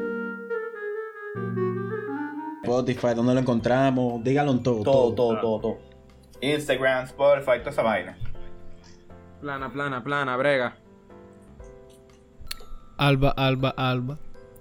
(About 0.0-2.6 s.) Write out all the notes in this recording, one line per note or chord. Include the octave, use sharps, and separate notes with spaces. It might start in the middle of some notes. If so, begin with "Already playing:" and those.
Already playing: G3 A#3 D4 G4 A#4
A#4
A4
G#4
A4
G#4
A#2 F#3 A#3 G4
F#4
G4
A4
G#4
C#4
D4
D#4